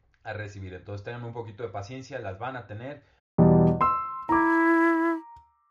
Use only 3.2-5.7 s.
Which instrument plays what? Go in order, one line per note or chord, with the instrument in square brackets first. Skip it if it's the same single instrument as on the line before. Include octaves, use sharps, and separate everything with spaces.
[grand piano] E2 B2 G3
C6 E6
[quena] E4 [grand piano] A#5 D6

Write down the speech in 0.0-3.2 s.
a recibir. Entonces tengan un poquito de paciencia, las van a tener,